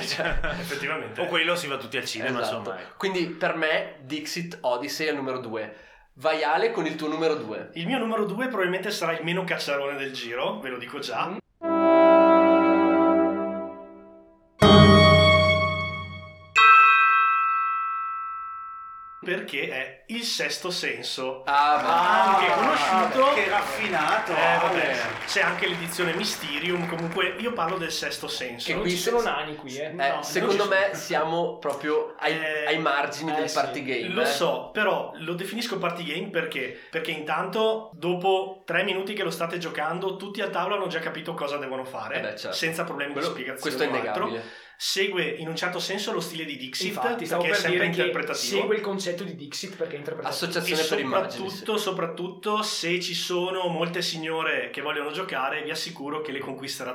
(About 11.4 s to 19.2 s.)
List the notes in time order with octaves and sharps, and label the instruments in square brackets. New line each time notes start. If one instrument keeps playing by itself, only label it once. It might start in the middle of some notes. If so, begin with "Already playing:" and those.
[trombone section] F#2 G3 E4
[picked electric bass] F#2 D#3 [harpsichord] G#3 G4 [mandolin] D#5 [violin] C#6
[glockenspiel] C#6 E6 G6 B6 D#7 E7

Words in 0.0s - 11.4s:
beh, sì. Cioè, Effettivamente. O quello si va tutti al cinema, esatto. insomma. ecco. quindi per me Dixit Odyssey è il numero 2 vai Ale con il tuo numero 2 Il mio numero due probabilmente sarà il meno cacciarone del giro, ve lo dico già, Mm.